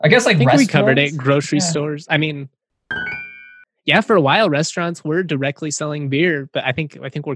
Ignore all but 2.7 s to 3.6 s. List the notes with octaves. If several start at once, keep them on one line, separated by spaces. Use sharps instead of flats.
G6
F#6
G6
C#7
D7